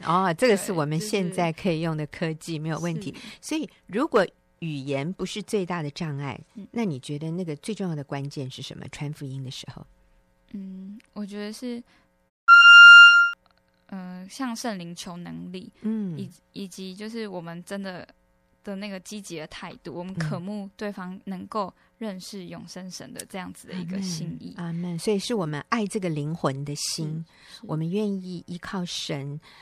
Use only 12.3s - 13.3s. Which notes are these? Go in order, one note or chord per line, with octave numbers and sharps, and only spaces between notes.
F6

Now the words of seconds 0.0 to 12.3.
哦，这个是我们现在可以用的科技，没有问题。所以如果语言不是最大的障碍，嗯、那你觉得那个最重要的关键是什么？传福音的时候，嗯，我觉得是，